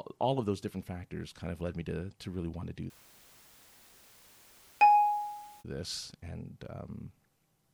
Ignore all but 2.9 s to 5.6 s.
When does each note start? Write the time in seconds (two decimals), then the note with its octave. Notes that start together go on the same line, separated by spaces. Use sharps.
4.81 G#5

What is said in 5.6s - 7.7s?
this, and um,